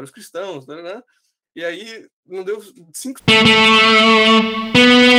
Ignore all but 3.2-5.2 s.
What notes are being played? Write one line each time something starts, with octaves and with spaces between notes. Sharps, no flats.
A3
A3
B3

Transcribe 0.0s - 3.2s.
os cristãos, né, né, e aí, não deu cinco